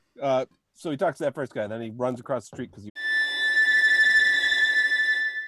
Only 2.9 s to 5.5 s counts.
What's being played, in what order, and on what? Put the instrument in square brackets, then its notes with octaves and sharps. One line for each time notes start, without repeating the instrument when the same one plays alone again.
[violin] A6 B6